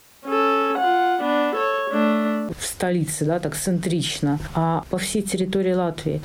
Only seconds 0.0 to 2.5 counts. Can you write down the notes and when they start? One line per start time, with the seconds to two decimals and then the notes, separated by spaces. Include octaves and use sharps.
0.25 C#4 A4
0.78 F4 F#5
1.21 B3 D4
1.55 A4 C#5
1.90 A3 D4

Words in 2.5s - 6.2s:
в столице, да, так центрично, а по всей территории Латвии.